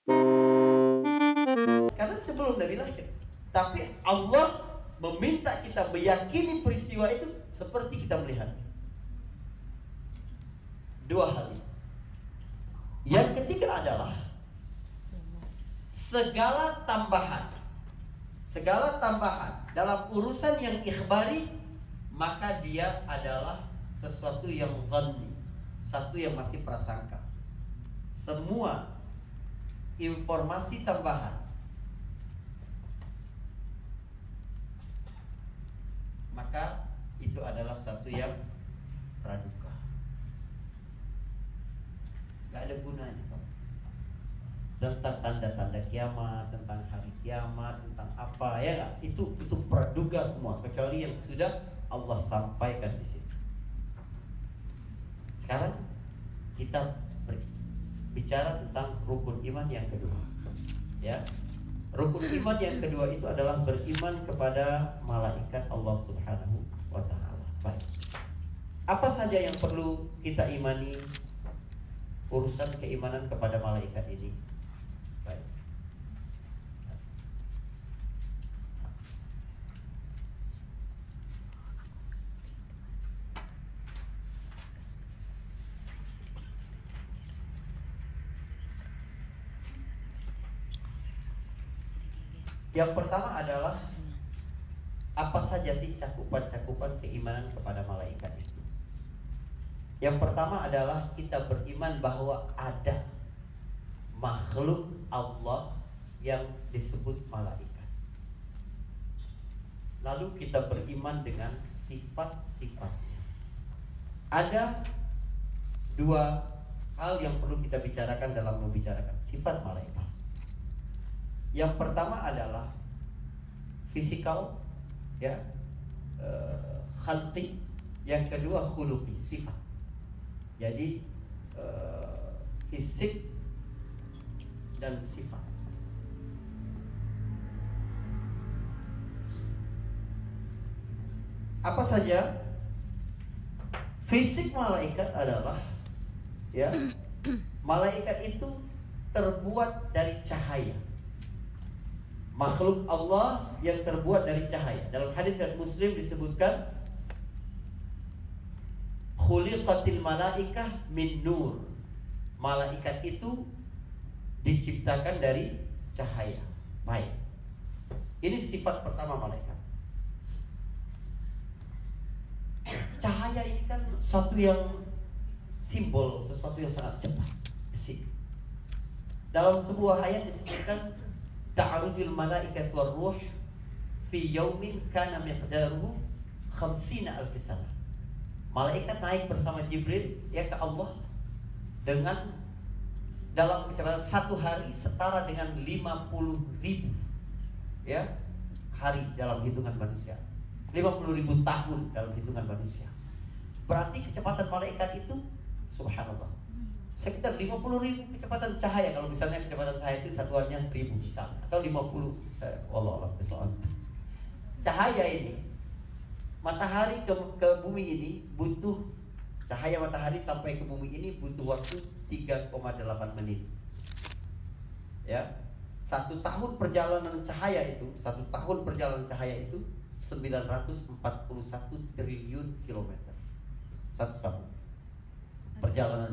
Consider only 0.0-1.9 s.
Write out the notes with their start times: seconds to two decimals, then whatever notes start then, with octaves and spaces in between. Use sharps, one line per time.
0.08 C3 D#4
0.24 D#4
1.04 D4
1.20 D4
1.36 D4
1.46 C4
1.55 A#3
1.66 A#2 A#3